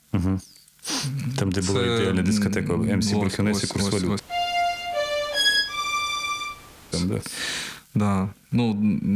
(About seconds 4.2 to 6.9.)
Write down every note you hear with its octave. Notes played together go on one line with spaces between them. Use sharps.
F5
D5
G#6
D6